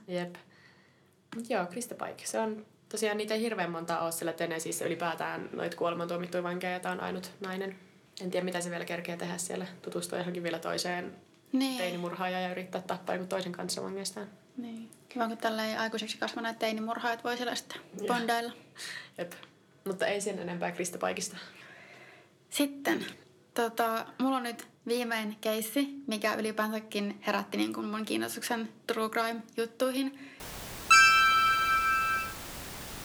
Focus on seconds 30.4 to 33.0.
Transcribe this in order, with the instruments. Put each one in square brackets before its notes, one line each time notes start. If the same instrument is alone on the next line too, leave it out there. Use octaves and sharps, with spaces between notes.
[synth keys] E6 G6 D7